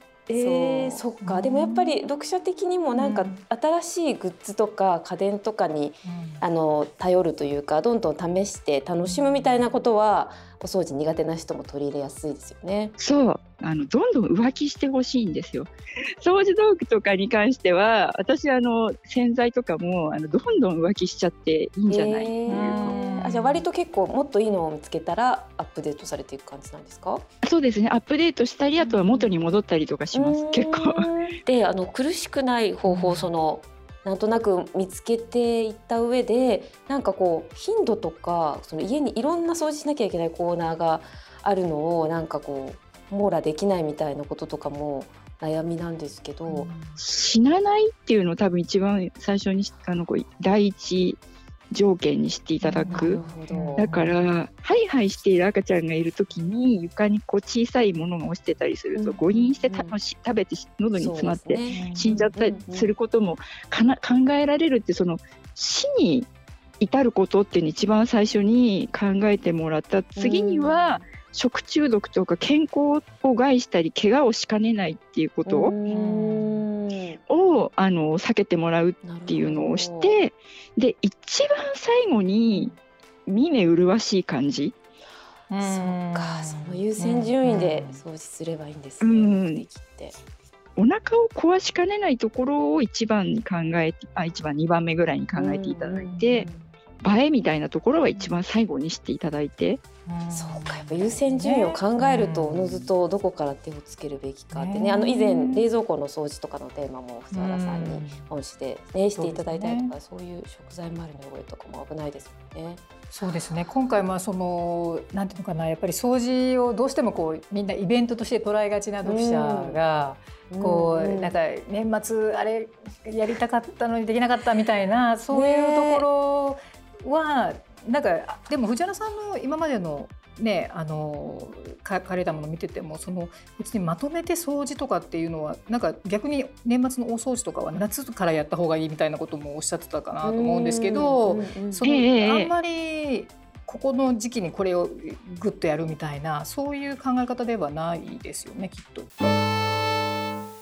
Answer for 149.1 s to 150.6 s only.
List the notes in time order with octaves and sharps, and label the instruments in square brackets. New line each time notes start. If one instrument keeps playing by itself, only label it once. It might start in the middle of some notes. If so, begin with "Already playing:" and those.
[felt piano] G#2 D5 [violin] A4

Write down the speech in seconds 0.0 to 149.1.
えー、そっか、でもやっぱり読者的にもなんか新しいグッズとか家電とかに、あの頼るというかどんどん試して楽しむみたいなことはお掃除苦手な人も取り入れやすいですよね。そう。あのどんどん浮気してほしいんですよ。掃除道具とかに関しては私あの洗剤とかもあのどんどん浮気しちゃっていいんじゃないっていう。あじゃあ割と結構もっといいのを見つけたらアップデートされていく感じなんですか？そうですね。アップデートしたりあとは元に戻ったりとかします。結構。であの苦しくない方法そのなんとなく見つけていった上でなんかこう頻度とかその家にいろんな掃除しなきゃいけないコーナーがあるのをなんかこう網羅できないみたいなこととかも悩みなんですけど、死なないっていうのを多分一番最初にあの第一条件にしていただく。だからハイハイしている赤ちゃんがいる時に床にこう小さいものが落ちてたりすると誤飲してた、うん、食べて喉に詰まって死んじゃったりすることもかな考えられるってその死に至ることっていうの一番最初に考えてもらった。次には、食中毒とか健康を害したり怪我をしかねないっていうことをあの避けてもらうっていうのをしてで一番最後に見目麗しい感じ。そっかその優先順位で掃除すればいいんですね、うん、できて。お腹を壊しかねないところを一番に考えてあ一番2番目ぐらいに考えていただいて、映えみたいなところは一番最後にしていただいて。そうかやっぱ優先順位を考えるとおのずとどこから手をつけるべきかってね。あの以前冷蔵庫の掃除とかのテーマも藤原さんに本誌で、ね、していただいたりとかそういう食材周りの汚れとかも危ないですもんね。そうですね。今回まあそのなんていうのかな。やっぱり掃除をどうしてもこうみんなイベントとして捉えがちな読者が、こう、なんか年末あれやりたかったのにできなかったみたいなそういうところはなんかでも藤原さんの今までのねあの書かれたものを見ててもその別にまとめて掃除とかっていうのはなんか逆に年末の大掃除とかは夏からやった方がいいみたいなこともおっしゃってたかなと思うんですけど、その、えー、あんまりここの時期にこれをグッとやるみたいなそういう考え方ではないですよねきっと。